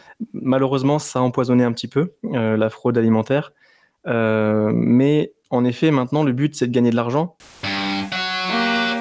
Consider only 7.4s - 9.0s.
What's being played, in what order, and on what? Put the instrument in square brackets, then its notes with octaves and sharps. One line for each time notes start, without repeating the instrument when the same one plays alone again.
[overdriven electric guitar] G2
C#5 F#5
[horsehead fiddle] A#3 G4